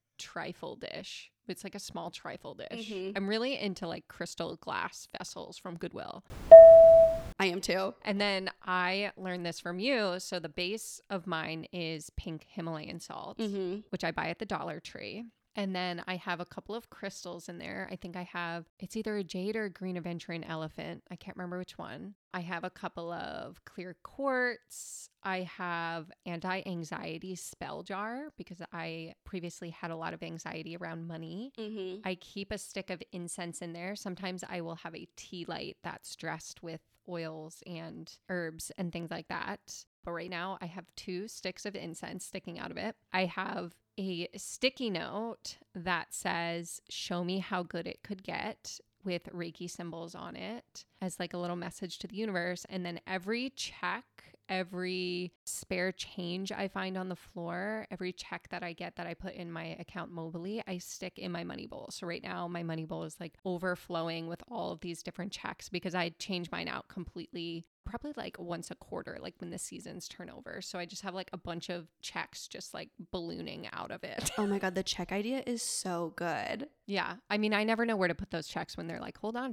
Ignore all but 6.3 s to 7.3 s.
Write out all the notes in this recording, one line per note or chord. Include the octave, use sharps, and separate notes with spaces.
E5